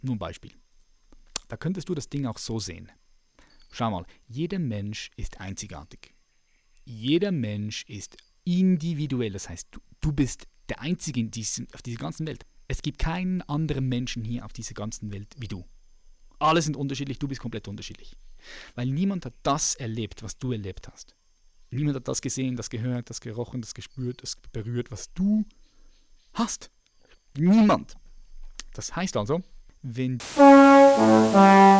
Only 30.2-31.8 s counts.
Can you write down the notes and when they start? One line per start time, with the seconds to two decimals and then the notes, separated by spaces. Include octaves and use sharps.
30.39 C#4
30.97 A2
31.34 G3